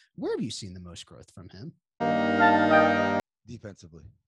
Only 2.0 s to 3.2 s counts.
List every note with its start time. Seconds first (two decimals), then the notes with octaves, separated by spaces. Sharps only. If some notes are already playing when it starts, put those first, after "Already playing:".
Already playing: G2 D#3 A#3 D#4
2.39 F5 A5
2.69 D#5 G5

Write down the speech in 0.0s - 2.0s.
Where have you seen the most growth from him?